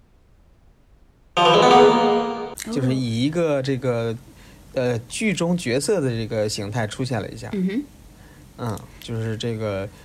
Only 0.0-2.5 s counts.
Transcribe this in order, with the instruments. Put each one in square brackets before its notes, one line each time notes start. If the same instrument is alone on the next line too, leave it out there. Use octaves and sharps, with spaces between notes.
[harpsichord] F3
E3
G#3
B3
A#3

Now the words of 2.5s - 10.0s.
就是以一个这个呃剧中角色的这个形态出现了一下，嗯哼，嗯，就是这个